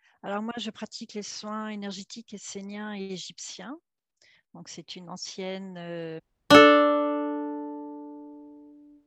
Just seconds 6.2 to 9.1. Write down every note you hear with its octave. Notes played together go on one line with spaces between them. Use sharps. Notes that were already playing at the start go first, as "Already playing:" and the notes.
D4 A4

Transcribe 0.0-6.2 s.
Alors moi, je pratique les soins énergétiques esséniens et égyptiens. Donc c'est une ancienne